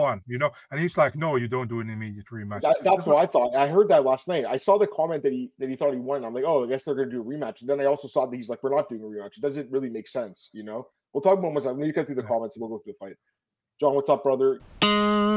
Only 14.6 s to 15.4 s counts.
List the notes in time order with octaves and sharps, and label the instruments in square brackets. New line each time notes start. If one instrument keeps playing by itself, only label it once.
[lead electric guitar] G#3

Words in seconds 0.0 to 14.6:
won," you know, and he's like, "No, you don't do an immediate rematch." that, that's what I thought. I heard that last night. I saw the comment that he that he thought he won. I'm like, oh, I guess they're going to do a rematch. And then I also saw that he's like, we're not doing a rematch. It doesn't really make sense, you know. We'll talk about. Let me get through the comments and we'll go through the fight. John, what's up, brother?